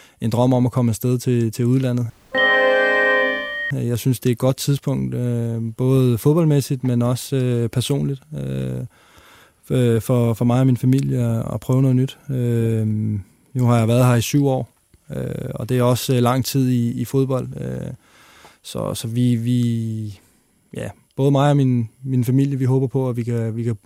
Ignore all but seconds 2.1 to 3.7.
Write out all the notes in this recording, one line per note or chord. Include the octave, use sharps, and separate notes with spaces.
G#3 C4 D4 C5 D5 A#6 G7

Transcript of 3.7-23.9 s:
Jeg synes, det er et godt tidspunkt, øh, både fodboldmæssigt, men også øh, personligt. Øh, øh for, for mig og min familie at prøve noget nyt. Øh, nu har jeg været her i syv år, øh, og det er også øh, lang tid i, i fodbold. Øh, så, så vi, vi, ja, både mig og min, min familie, vi håber på, at vi kan, vi kan